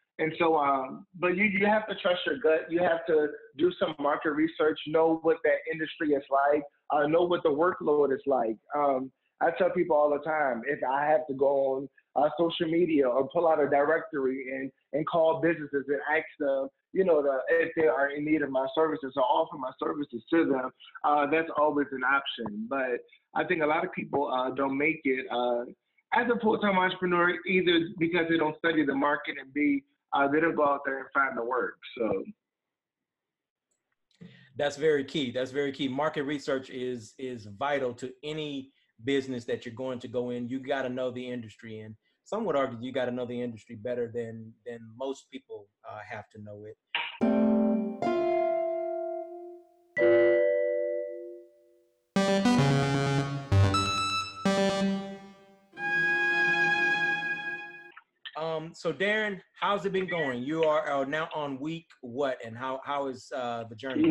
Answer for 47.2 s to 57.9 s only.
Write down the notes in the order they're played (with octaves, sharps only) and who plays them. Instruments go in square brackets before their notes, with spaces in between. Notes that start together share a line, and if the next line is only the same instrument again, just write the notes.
[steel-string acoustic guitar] G3 A3 C4
F4 E5 F5
[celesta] F4 B4 D5 B6
[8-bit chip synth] G3
B3
C#3
G2
E6
G3
[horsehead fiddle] F4 G#5